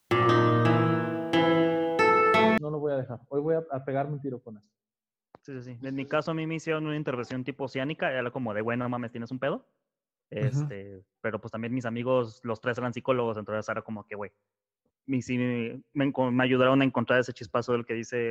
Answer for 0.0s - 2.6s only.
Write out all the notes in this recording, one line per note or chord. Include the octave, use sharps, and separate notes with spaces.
A#2
D#4
E3
E3
A4
A3